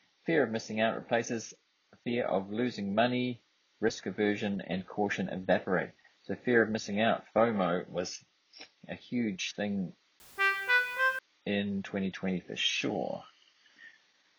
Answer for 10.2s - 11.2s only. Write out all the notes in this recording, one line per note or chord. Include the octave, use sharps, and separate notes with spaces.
G4
B4
C5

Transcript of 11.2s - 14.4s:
in 2020 for sure.